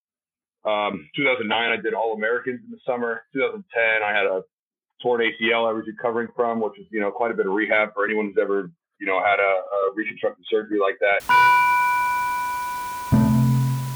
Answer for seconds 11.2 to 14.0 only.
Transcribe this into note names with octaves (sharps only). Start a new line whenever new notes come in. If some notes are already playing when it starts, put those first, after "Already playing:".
B5 F#6 D7
C3 A3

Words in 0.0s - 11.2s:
Um, 2009, I did All Americans in the summer. 2010, I had a torn ACL I was recovering from, which is you know quite a bit of rehab for anyone who's ever you know had a, a reconstructive surgery like that.